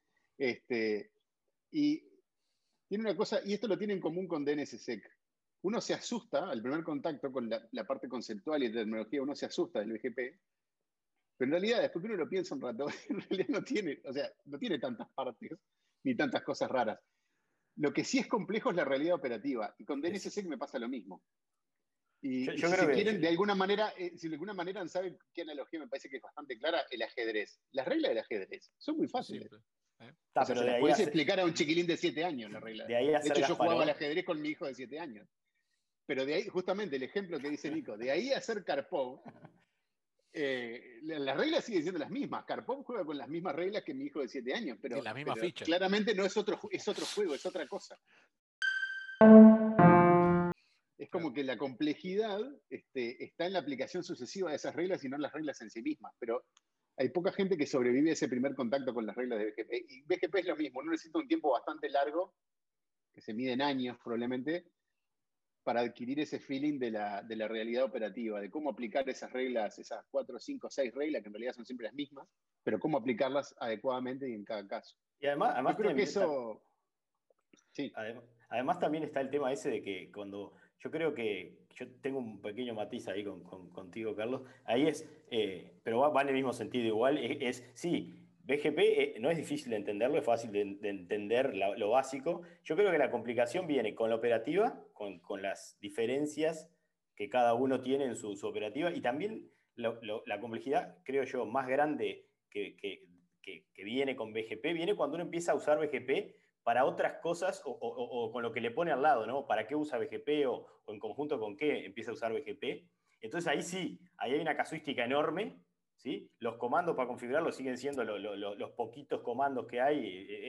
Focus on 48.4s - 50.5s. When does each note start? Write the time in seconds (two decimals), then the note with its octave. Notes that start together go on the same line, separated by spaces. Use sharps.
48.62 G6
49.21 A3
49.79 F3